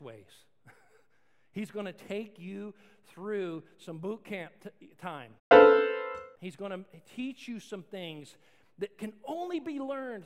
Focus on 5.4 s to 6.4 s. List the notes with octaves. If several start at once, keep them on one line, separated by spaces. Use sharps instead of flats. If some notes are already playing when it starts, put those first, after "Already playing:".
A4 B4 C5 F5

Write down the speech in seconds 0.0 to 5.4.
ways. He's going to take you through some boot camp t- time.